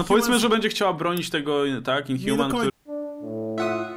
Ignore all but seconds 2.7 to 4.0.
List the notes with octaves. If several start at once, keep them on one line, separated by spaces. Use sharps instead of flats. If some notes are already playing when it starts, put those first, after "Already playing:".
D4
A2
F4 E5 F#5 D#6